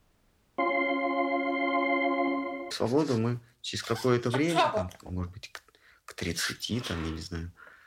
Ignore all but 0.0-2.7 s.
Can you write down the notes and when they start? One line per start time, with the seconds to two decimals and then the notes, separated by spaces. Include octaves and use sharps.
0.58 C#4 F4 C6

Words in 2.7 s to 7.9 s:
свободу, мы через какое-то время, там, может быть, к, к 30, там, я не знаю,